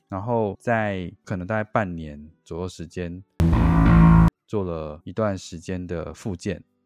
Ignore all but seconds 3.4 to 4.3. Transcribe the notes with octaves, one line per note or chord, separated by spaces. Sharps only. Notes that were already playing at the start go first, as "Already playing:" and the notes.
Already playing: E2 E3
A1
A1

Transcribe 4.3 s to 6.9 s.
做了一段时间的复健，